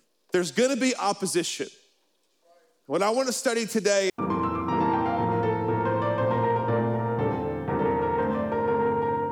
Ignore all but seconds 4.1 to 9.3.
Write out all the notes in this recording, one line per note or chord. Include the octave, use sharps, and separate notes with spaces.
F2 E3 G3 A#3 D6
C6
E6
D6
F2 E3 G3 A#3 A#5
A5
G5
F5
A2 F3 A#3 A#4
A4
A2 F3 A#3 A#4
C5
D5
A#2 A3 C4 C5
A#4
A#4
A#4
A#2 A3 C4 D5
A#4
E2 D3 G3 C4 A4
E2 D3 G3 C4 A#4
A4
A#4
A#4
G2 D3 A3 C4 C5
D5
A#4
G2 D3 A3 C4 A#4
A#4
A#4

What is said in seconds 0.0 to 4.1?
There's gonna be opposition. What I wanna study today